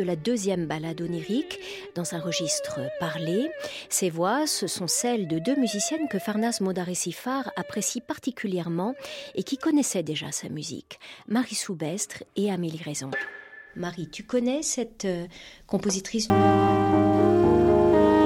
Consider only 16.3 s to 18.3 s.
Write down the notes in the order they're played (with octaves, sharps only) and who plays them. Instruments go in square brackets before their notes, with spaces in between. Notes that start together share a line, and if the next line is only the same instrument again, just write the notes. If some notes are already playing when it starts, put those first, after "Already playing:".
Already playing: [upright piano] G#2 G3 D#4 [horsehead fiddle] G4
[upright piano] D#4
D#4
G#2
[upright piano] G#3 [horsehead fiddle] F4
[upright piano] D#2
G#3
[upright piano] G#3 [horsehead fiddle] D#4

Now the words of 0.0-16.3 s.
la deuxième ballade onirique, dans un registre parlé. Ces voix, ce sont celles de deux musiciennes que Farnas Modarissifar apprécie particulièrement et qui connaissaient déjà sa musique, Marie Soubestre et Amélie Raison. Marie, tu connais cette euh, compositrice